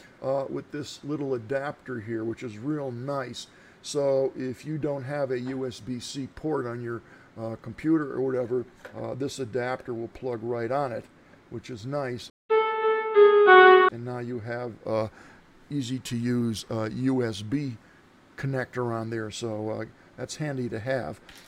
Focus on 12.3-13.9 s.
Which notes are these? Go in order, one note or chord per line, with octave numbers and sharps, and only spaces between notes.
A4
A4
G#4
F#4